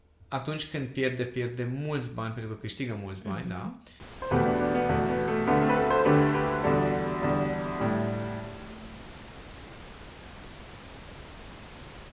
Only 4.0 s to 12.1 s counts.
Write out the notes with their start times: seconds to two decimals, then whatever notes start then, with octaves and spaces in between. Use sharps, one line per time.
4.22 C5
4.31 E2 B2 A3 G4 B4
4.45 B3 D4
4.60 B3 D4
4.75 B3
4.89 E2 B2 A3
5.09 B3
5.28 A3
5.47 D2 D3 A3 B3
5.62 A3 C4
5.70 B4
5.76 F#4 A4
5.90 A4 C5
6.05 D2 D3 A3 G4 B4
6.34 G4 B4
6.63 E2 D3 G3 F#4 A4
7.22 E2 D3 G3
7.79 A2 G3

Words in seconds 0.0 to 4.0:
atunci când pierde, pierde mulți bani, pentru că câștigă mulți bani, uh-huh. da?